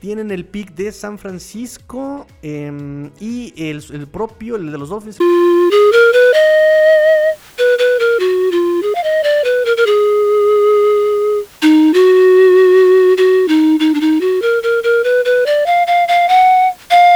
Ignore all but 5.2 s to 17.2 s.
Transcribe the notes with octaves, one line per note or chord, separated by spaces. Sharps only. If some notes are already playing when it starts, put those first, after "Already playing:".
Already playing: F4
G#4
A#4
B4
D#5
B4
B4
A#4
F#4
F4
G#4
F5
D#5
D5
B4
A#4
A#4
G#4
D#4
F#4
F#4
D#4
D#4
D4
D#4
F#4
A#4
A#4
A#4
B4
B4
D5
F5
F5
F5
F#5
F5